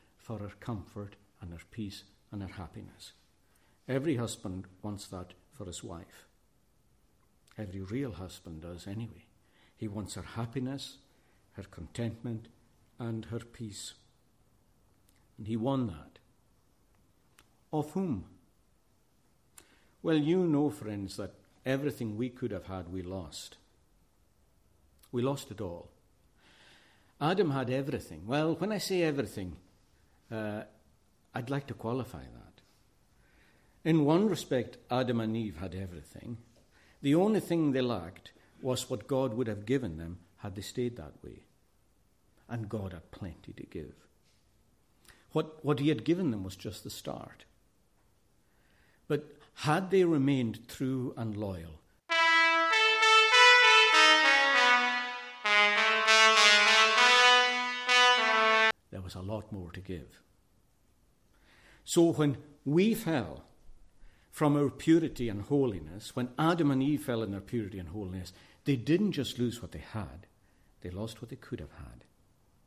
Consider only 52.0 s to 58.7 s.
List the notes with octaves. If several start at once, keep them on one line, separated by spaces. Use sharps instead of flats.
E4
A4
A4
B4
A4
D#4
C#4
B3
G#3
A3
A3
G#3
A3
B3
B3
A3